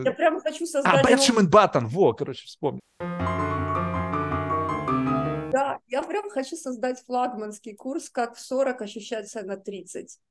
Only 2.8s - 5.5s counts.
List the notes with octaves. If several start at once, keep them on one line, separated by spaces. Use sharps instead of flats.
F3
F#2
C6
D3 C6
C#6
F#2
C#6
F3 D6
F#2 C6
D3 D6
F#2 D6
D#3 C#6
D2 C6
C3 D6
D2 D#6
D#3